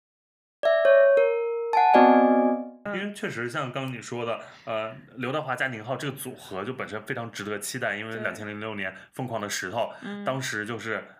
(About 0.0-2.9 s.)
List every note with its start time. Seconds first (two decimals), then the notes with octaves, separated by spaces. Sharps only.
0.63 D5 E5
0.85 C#5
1.17 A#4
1.73 F#5 G#5 A5
1.94 B3 C4 F#4 D5 D#5 G#5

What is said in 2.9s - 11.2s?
因为确实像刚你说的，呃，刘德华加宁浩这个组合就本身非常值得期待，因为两千零六年《疯狂的石头》，当时就是。